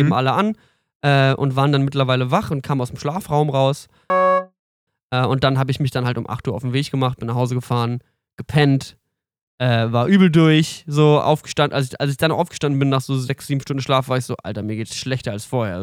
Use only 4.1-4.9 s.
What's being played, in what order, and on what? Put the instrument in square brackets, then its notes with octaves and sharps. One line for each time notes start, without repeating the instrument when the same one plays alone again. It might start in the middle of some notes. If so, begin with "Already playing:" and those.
Already playing: [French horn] F#3 [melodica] C#5